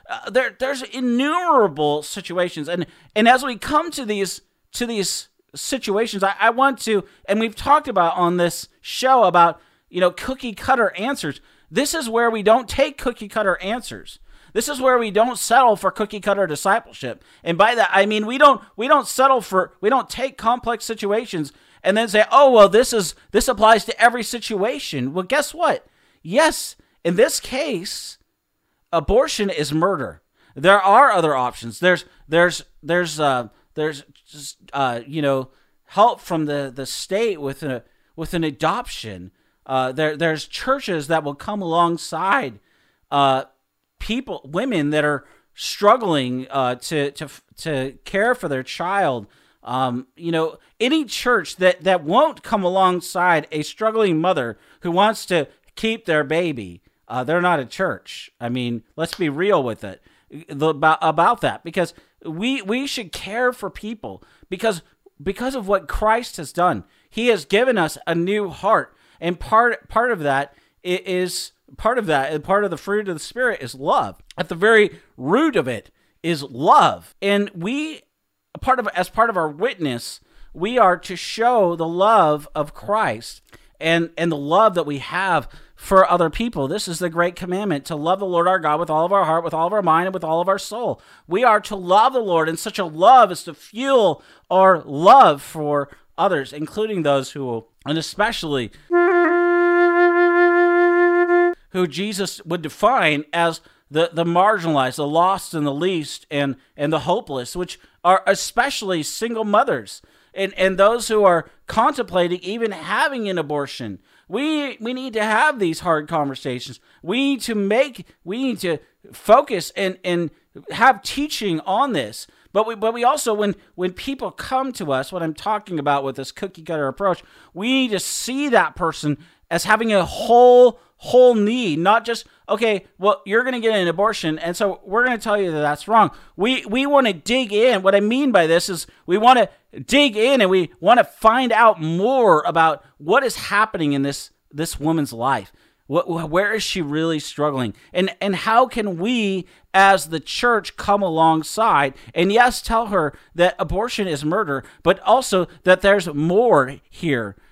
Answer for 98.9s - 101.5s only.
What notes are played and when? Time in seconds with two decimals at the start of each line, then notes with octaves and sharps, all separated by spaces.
98.91 F4
99.08 G4
99.11 F4
99.25 D#4
99.28 F4
101.27 F4